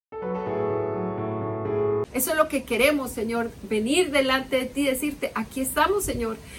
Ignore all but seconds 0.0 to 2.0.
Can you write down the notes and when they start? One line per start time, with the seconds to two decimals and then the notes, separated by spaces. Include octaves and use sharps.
0.12 A4
0.22 F#3 B4
0.35 A4
0.46 A2 G#4
0.69 A2
0.93 F#3
1.18 A2
1.41 A2
1.65 A2 G#4